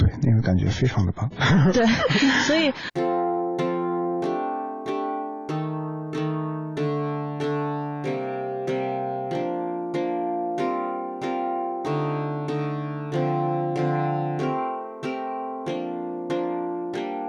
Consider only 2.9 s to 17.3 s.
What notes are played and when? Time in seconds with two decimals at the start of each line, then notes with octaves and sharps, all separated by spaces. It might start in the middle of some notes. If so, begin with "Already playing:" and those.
2.95 F3 C4 F4 A4
3.59 F3 C4 F4 A4
4.22 A3 D4 G4
4.86 A3 D4 G4
5.49 D#3 A3 D#4 A4
6.13 D#3 A3 D#4 A4
6.77 D3 A3 D4 A4
7.40 D3 A3 D4 A4
8.04 C3 G3 A#3
8.67 C3 G3 A#3
9.31 F3 A#3 D4
9.94 F3 A#3 D4
10.58 G3 C4 F4 A#4
11.22 G3 C4 F4 A#4
11.85 D3 A3 D#4
12.48 D3 A3 D#4
13.12 D3 F3 C4
13.76 D3 F3 C4
14.39 A3 C4 G4 A#4
15.03 A3 C4 G4 A#4
15.66 F3 A#3 D4
16.30 F3 A#3 D4
16.94 G3 A#3 D4